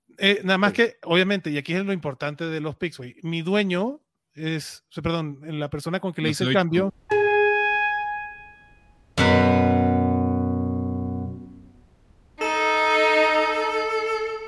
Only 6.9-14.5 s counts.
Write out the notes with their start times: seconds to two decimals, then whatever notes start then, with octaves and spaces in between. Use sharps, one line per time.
7.11 G#4 G#5
9.18 F#2 B2 B4
12.41 D#4 A4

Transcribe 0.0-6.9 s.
Eh, nada más que, obviamente, y aquí es lo importante de los picks, güey. Mi dueño es, perdón, la persona con que le hice el cambio.